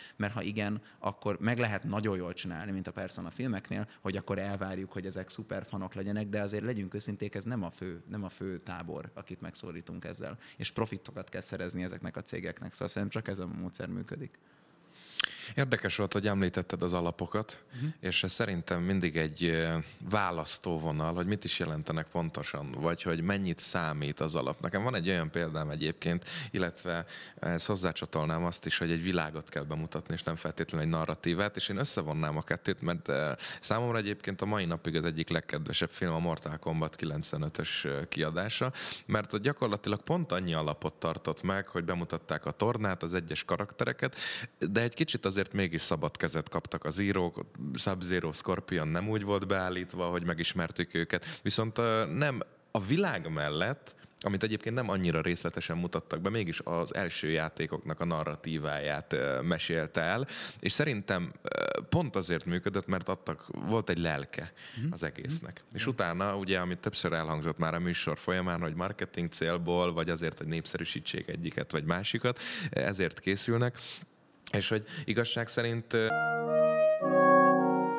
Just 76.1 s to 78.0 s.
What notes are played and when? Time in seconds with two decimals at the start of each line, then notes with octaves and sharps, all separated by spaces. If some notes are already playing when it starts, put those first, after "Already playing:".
Already playing: D#3 A#3 F5
76.47 D#5
77.01 D#3 F#3 C4 C#5
77.57 A#4